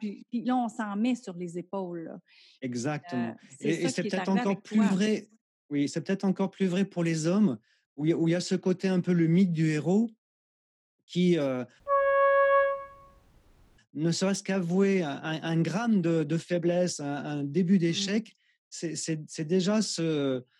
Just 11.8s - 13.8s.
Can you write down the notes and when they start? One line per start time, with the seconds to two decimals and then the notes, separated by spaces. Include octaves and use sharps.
11.89 C#5